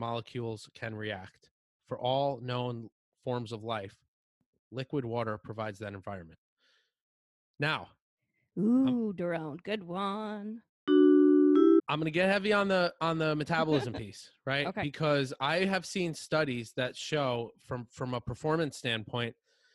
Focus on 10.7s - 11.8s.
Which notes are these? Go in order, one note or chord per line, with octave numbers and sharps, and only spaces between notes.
D4 F#4
E4 G4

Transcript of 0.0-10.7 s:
molecules can react. For all known forms of life, liquid water provides that environment. Now, Um, Ooh, Daron, good one.